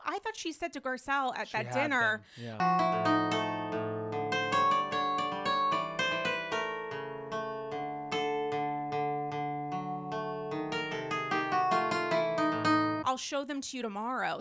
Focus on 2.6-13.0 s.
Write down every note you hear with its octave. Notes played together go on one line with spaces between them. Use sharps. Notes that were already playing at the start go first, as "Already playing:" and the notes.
Already playing: F3 F#4
E4
A2
D#4
A3 A4
A2
D3
C5
G3 C#5
D5
D3 C#5
D5
G3
C#5
E3 D5
C5
E3
B4
A3 A#4
C#3
A3
D3
D3 A4
D3
D3
D3
F#3
A3
D#3
A#4
C3 A4
G#4
D#3 G4
F#4
A3 F4
F4
E3 E4
D#4
A2
D#4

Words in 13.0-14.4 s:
I'll show them to you tomorrow.